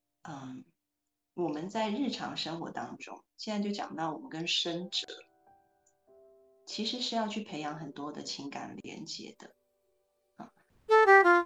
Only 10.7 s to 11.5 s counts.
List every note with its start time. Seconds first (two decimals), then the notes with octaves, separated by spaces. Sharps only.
10.89 A4
11.06 G4
11.23 F4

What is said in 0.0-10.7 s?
嗯，我们在日常生活当中，现在就讲到我们跟生者，其实是要去培养很多的情感连接的，啊，